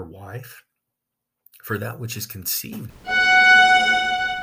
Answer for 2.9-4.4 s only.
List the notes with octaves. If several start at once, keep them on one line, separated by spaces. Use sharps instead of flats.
F#5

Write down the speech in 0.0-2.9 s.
wife, for that which is conceived